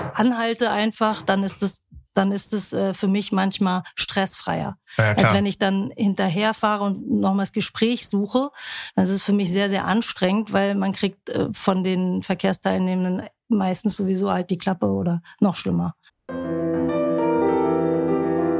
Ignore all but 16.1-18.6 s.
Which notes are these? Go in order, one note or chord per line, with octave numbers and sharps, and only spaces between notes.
F2 C5
E3
E3
F2
F2 D5
E3
E3 A#4
F2
G4
F2 A4
E3
E3
F2
F2 G4
E3
E3 F4